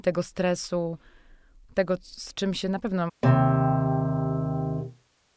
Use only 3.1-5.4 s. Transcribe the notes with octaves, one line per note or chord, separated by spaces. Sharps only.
D#2 C3